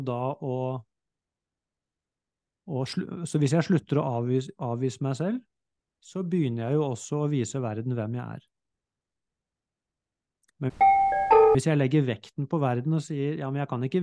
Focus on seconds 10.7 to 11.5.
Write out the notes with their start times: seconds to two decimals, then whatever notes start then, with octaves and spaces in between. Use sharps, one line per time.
10.81 G5
11.12 D5
11.31 A4 A#4 G#5 A5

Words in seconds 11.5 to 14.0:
hvis jeg legger vekten på verden og sier ja, men jeg kan ikke